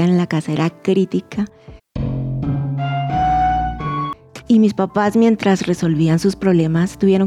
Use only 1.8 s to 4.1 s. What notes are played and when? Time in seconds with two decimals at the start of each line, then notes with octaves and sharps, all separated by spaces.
1.95 F1
2.42 C#3 C4
2.79 F5
3.09 A#1 D#3 F#5
3.80 D3 C#6